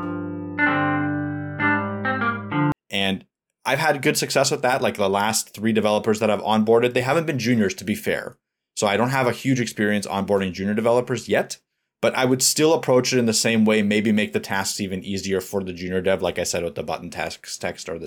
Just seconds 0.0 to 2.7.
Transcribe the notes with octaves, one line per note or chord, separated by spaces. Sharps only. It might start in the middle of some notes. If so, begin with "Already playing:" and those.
Already playing: G2 F3
D4
G2 D3 G3 C4
G#2 G3 D4
C4
A#3
D3 F3